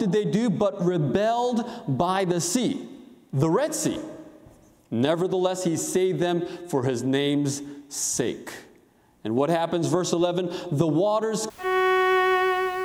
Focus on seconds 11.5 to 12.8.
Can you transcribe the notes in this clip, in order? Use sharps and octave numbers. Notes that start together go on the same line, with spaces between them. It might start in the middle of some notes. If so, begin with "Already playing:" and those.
F#4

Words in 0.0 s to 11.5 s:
did they do? But rebelled by the sea, the Red Sea. Nevertheless, he saved them for his name's sake. And what happens? Verse 11 the waters